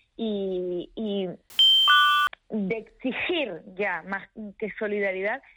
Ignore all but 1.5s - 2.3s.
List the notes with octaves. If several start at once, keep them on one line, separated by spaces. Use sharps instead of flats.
G7
D6 F#6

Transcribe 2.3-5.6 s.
de exigir ya más que solidaridad,